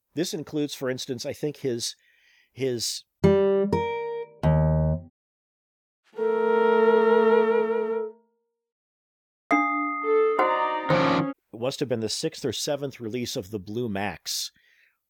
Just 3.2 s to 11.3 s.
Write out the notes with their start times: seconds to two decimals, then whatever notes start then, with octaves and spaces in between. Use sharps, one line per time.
3.24 G3
3.73 A#4
4.43 D#2
6.17 A3 A4 A#4
9.51 D4 F5 D#6 C7
10.04 A4
10.39 D#4 F#4 C5 D5 F#5 A#5
10.90 D#3 F3 C#4 D4 C5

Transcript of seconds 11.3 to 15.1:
must have been the sixth or seventh release of the Blue Max